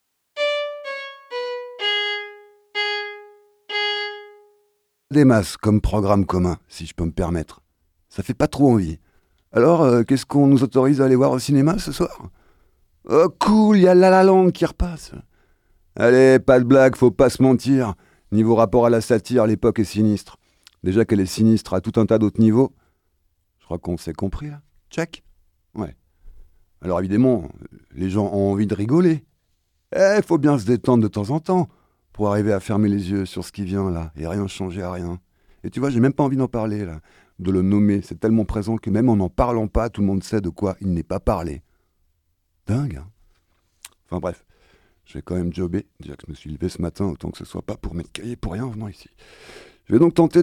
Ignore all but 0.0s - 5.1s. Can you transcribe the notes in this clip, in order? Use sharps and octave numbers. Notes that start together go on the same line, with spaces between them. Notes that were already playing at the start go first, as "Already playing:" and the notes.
D5
C#5
B4
G#4
G#4
G#4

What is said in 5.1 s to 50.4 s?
des masses comme programme commun, si je peux me permettre. Ça fait pas trop envie. Alors, euh, qu'est-ce qu'on nous autorise à aller voir au cinéma ce soir? Oh cool, il y a La La Land qui repasse. Allez, pas de blague, faut pas se mentir. Niveau rapport à la satire, l'époque est sinistre. Déjà qu'elle est sinistre à tout un tas d'autres niveaux. Je crois qu'on s'est compris là. Check Ouais. Alors évidemment, les gens ont envie de rigoler. Eh, faut bien se détendre de temps en temps pour arriver à fermer les yeux sur ce qui vient là et rien changer à rien. Et tu vois, j'ai même pas envie d'en parler là, de le nommer. C'est tellement présent que même en n'en parlant pas, tout le monde sait de quoi il n'est pas parlé. Dingue, hein Enfin bref, je vais quand même jobber. Déjà que je me suis levé ce matin, autant que ce soit pas pour mettre cahier pour rien en venant ici. Je vais donc tenter